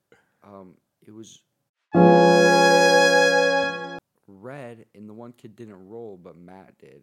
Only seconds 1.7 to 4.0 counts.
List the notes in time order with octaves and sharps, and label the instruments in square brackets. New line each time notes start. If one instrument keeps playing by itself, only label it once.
[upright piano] F3 G#3 [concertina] C#4 [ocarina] B4 [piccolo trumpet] G#5